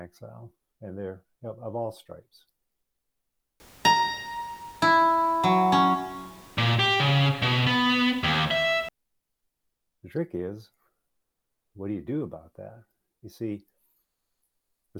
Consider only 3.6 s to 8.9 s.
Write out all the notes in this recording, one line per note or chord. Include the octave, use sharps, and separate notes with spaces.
A#5
E4
F#3
C#4
A#2
G4
C#3
B2
B3
D#2
E5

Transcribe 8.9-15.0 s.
The trick is, what do you do about that? You see, for